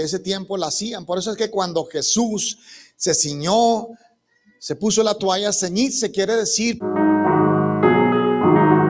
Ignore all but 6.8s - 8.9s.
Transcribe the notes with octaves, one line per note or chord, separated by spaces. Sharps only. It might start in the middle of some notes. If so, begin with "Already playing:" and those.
Already playing: G#2 F#3
D#4
G#2 D#3 F#3 F#4
B2 F#3 G#4
G#4
G#2 D#3 F#3
D#4
F#4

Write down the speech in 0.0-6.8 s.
ese tiempo la hacían. Por eso es que cuando Jesús se ciñó, se puso la toalla, ceñirse quiere decir